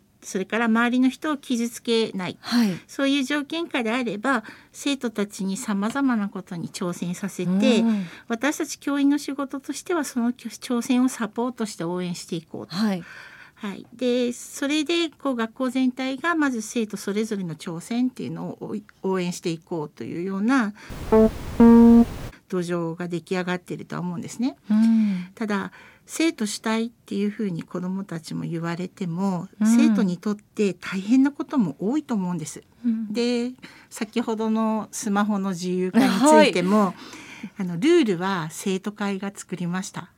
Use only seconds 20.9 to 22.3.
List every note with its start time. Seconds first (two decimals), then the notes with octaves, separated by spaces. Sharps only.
21.12 A3
21.60 A#3